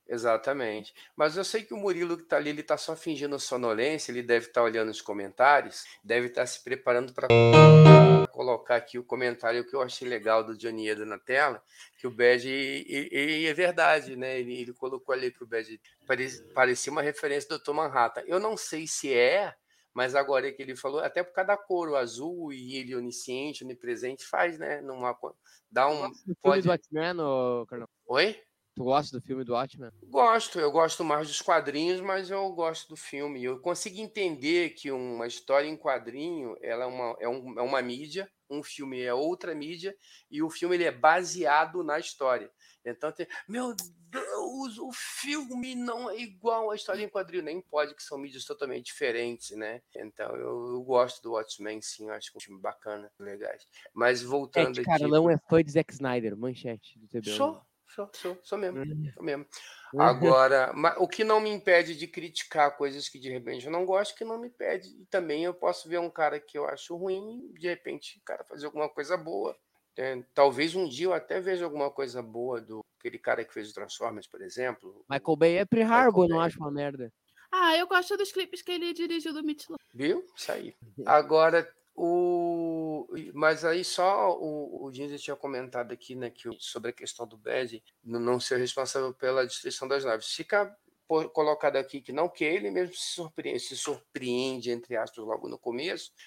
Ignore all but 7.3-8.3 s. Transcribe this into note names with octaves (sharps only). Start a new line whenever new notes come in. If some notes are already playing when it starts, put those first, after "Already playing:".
Already playing: A#2
D#3 D#4
A1 D#4